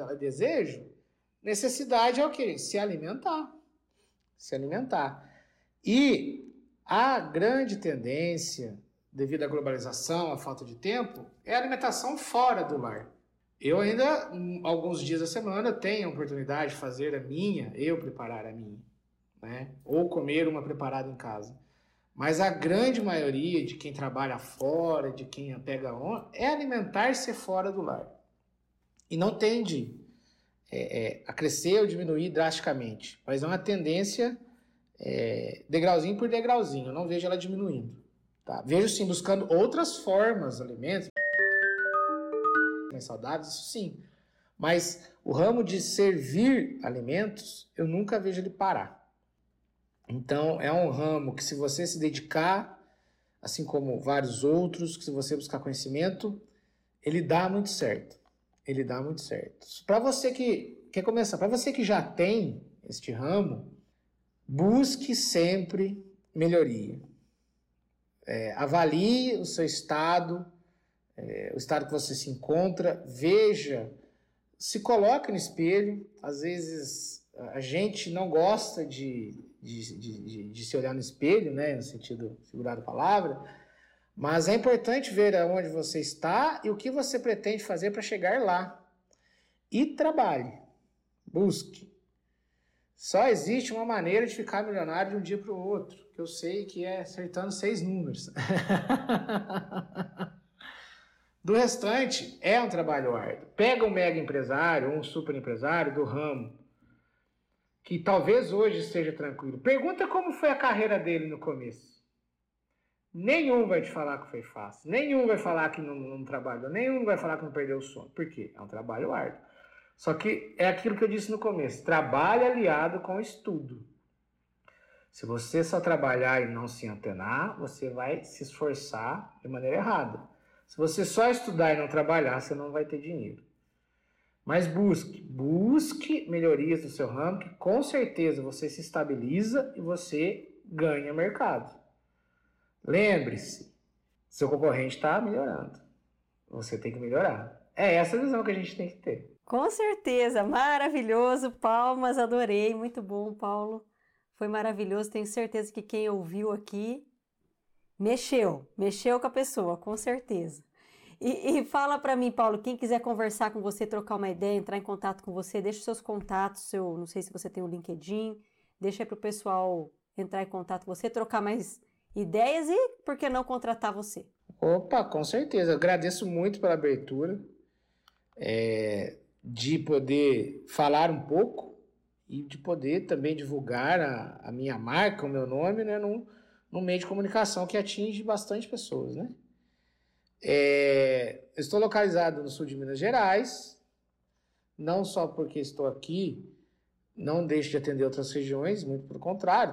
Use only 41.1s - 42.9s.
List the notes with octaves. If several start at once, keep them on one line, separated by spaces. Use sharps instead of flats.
D5 A#6
A#6
G4 A6
A6
G4 G6
F#6
D5
D#6
D#4
A4
D#6
D#4 F#6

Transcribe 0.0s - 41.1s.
desejo? Necessidade é o quê? Se alimentar. Se alimentar. E a grande tendência, devido à globalização, à falta de tempo, é a alimentação fora do lar. Eu ainda, alguns dias da semana, tenho a oportunidade de fazer a minha, eu preparar a minha, né? Ou comer uma preparada em casa. Mas a grande maioria de quem trabalha fora, de quem pega on, é alimentar-se fora do lar. E não tende é, é, a crescer ou diminuir drasticamente, mas é uma tendência é, degrauzinho por degrauzinho, eu não vejo ela diminuindo. Tá? Vejo sim buscando outras formas, alimentos